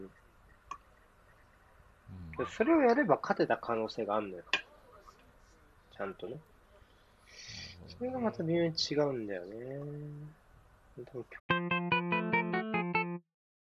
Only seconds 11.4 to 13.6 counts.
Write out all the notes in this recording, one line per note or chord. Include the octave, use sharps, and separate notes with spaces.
F3 C5
F3 C5
F3 B4
A3 B4
F3 A#4
A3 F#4
F3 G#4
F3 A4